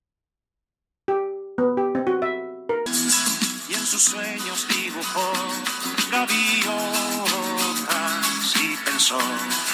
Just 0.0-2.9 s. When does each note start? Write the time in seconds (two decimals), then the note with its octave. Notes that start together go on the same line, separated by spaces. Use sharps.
1.08 G4
1.58 B3
1.77 G4
1.95 C4
2.07 F#4
2.22 E5
2.69 A#4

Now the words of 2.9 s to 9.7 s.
Y en sus sueños dibujó gaviotas y pensó,